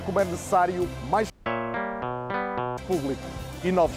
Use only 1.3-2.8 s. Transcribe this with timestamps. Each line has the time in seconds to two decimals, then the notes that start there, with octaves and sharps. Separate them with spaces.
1.46 A#2 C#5 E5
1.74 G3 A#3
2.02 B2
2.30 G3 B3
2.58 B2